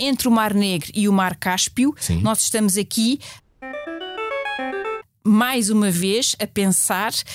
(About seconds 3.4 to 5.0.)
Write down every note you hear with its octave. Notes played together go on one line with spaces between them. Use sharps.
C4
D5
E4
F#4
A4
C#5
G#5
C4
G4
A4